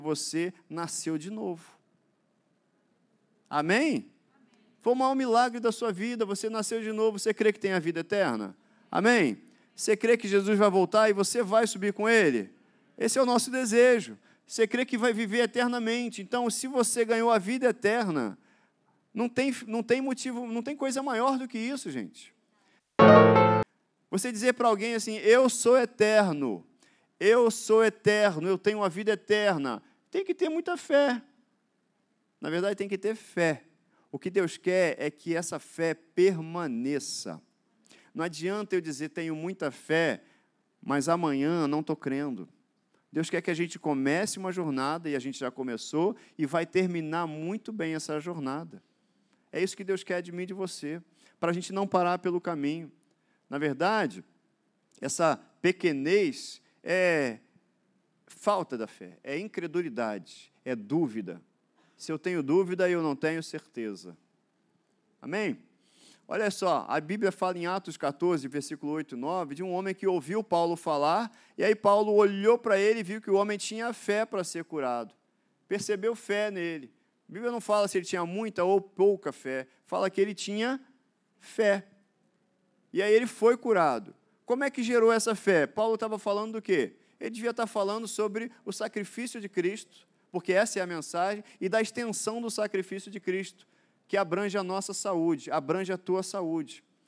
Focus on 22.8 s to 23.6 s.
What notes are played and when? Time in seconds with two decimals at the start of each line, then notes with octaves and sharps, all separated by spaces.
22.99 A2 F3 A3 C#5
23.08 D#5
23.15 A#4 C#5
23.35 A4 C5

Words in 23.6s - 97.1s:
Você dizer para alguém assim: Eu sou eterno, eu sou eterno, eu tenho uma vida eterna. Tem que ter muita fé. Na verdade, tem que ter fé. O que Deus quer é que essa fé permaneça. Não adianta eu dizer tenho muita fé, mas amanhã não estou crendo. Deus quer que a gente comece uma jornada, e a gente já começou, e vai terminar muito bem essa jornada. É isso que Deus quer de mim e de você, para a gente não parar pelo caminho. Na verdade, essa pequenez é falta da fé, é incredulidade, é dúvida. Se eu tenho dúvida, eu não tenho certeza. Amém? Olha só, a Bíblia fala em Atos 14, versículo 8 e 9, de um homem que ouviu Paulo falar, e aí Paulo olhou para ele e viu que o homem tinha fé para ser curado. Percebeu fé nele. A Bíblia não fala se ele tinha muita ou pouca fé, fala que ele tinha fé. E aí ele foi curado. Como é que gerou essa fé? Paulo estava falando do quê? Ele devia estar falando sobre o sacrifício de Cristo, porque essa é a mensagem, e da extensão do sacrifício de Cristo que abrange a nossa saúde, abrange a tua saúde.